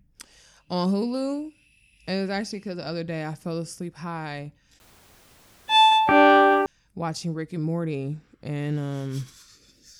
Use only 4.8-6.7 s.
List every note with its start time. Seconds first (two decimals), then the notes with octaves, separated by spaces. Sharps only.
5.70 A5
6.09 D4 G4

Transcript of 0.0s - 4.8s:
on Hulu. And it was actually because the other day I fell asleep high